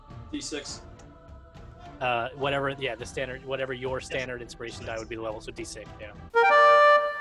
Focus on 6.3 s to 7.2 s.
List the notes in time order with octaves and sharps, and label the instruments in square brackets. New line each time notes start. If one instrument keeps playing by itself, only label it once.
[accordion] A#4
G5
D5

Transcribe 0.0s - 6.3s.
D6. Uh, whatever, yeah, the standard, whatever your standard inspiration die would be the level. So D6, yeah,